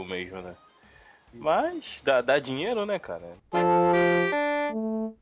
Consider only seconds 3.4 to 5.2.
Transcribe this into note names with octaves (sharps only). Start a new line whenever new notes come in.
F3 D4 F4 A4
G4
D4
A3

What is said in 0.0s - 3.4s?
mesmo, né? Mas dá, dá dinheiro, né, cara?